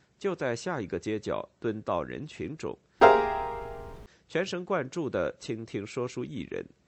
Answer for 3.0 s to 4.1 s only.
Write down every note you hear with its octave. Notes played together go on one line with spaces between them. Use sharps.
G4 G#4 A#4 C5 E5 F5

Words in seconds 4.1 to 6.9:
全神贯注地倾听说书艺人，